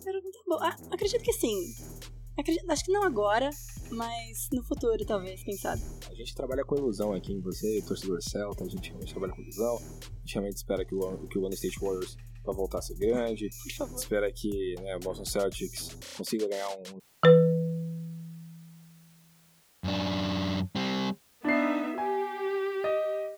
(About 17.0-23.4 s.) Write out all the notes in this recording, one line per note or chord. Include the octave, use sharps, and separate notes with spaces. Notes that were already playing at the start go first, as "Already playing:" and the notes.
E3 B4
F#2 D4
G3 C4
B3 D4 D#4 E5 C7
G4 G#5
D#5